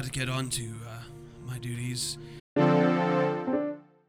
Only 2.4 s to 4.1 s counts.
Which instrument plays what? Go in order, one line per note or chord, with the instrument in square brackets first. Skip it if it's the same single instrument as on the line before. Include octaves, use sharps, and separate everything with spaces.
[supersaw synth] D3 F3 C4 A4 [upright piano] D4
[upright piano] C4
D4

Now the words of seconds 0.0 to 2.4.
to get on to uh, my duties.